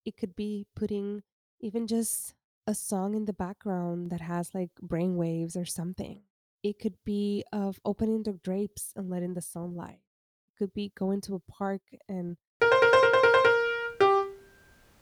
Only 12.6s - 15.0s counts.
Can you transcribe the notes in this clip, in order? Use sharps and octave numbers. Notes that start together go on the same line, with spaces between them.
A#4
C5
A#4
C5
A#4
C5
A#4
C5
A#4
G4